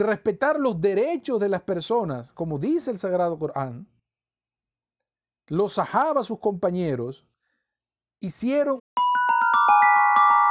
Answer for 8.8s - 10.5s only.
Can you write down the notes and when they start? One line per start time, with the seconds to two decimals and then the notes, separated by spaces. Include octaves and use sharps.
8.97 B5
9.15 F#6
9.29 A#5
9.42 F6
9.54 D6
9.69 G#5
9.82 B6
9.96 C#6
10.16 D6
10.30 A#5